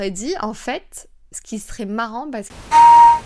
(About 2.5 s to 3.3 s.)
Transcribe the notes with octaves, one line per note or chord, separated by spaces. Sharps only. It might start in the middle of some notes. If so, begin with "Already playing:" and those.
A#5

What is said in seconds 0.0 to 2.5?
ai dit, en fait, ce qui serait marrant, parce